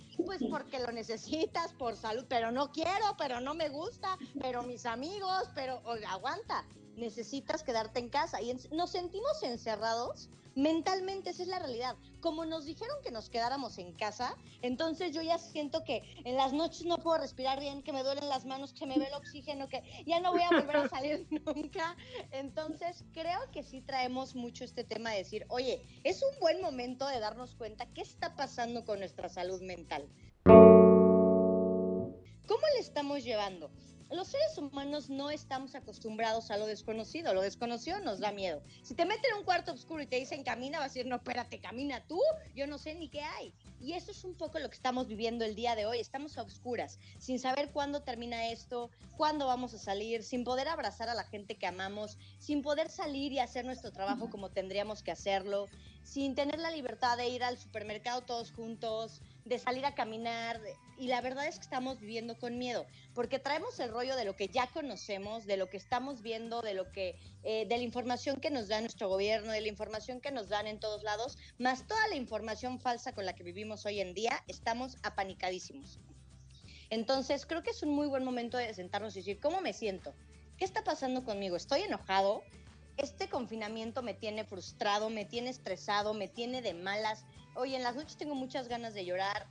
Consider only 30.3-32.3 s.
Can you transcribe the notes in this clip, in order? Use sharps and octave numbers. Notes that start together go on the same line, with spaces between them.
F#2 A3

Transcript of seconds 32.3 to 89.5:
¿Cómo le estamos llevando? Los seres humanos no estamos acostumbrados a lo desconocido. Lo desconocido nos da miedo. Si te meten en un cuarto oscuro y te dicen camina, vas a decir, no, espérate, camina tú. Yo no sé ni qué hay. Y eso es un poco lo que estamos viviendo el día de hoy. Estamos a oscuras, sin saber cuándo termina esto, cuándo vamos a salir, sin poder abrazar a la gente que amamos, sin poder salir y hacer nuestro trabajo como tendríamos que hacerlo, sin tener la libertad de ir al supermercado todos juntos, de salir a caminar. Y la verdad es que estamos viviendo con miedo, porque traemos el rollo de lo que ya conocemos, de lo que estamos viendo, de lo que, eh, de la información que nos da nuestro gobierno, de la información que nos dan en todos lados, más toda la información falsa con la que vivimos hoy en día, estamos apanicadísimos. Entonces, creo que es un muy buen momento de sentarnos y decir, ¿cómo me siento? ¿Qué está pasando conmigo? ¿Estoy enojado? Este confinamiento me tiene frustrado, me tiene estresado, me tiene de malas. Oye, en las noches tengo muchas ganas de llorar.